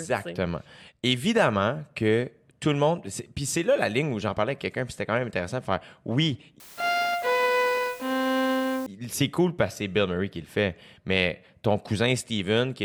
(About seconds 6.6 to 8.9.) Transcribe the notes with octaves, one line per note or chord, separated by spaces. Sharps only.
F5
B4
C4